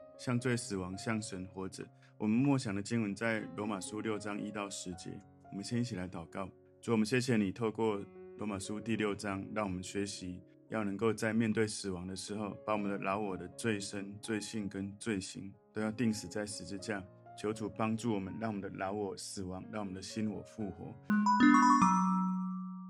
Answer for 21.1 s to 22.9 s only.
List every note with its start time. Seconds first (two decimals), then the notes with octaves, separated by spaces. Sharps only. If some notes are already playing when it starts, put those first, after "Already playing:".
Already playing: G#3
21.26 B5
21.40 B3 D4
21.54 C#6
21.62 B5
21.70 C#6
21.82 F#3 D6